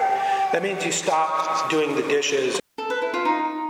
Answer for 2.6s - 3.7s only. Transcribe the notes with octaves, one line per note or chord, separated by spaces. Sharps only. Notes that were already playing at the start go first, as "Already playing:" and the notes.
A4
B4
E4
F4
D#4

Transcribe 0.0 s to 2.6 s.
That means you stop doing the dishes